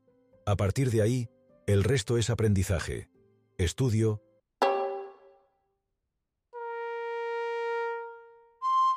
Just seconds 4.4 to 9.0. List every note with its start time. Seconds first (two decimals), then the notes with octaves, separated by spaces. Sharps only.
4.62 G4 C#5
6.56 A#4
8.62 C6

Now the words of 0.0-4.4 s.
A partir de ahí, el resto es aprendizaje, estudio,